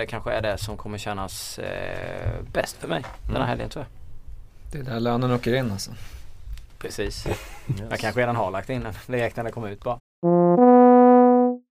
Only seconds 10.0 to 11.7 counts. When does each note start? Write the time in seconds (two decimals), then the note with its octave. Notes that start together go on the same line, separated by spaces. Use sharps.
10.23 F3
10.58 B3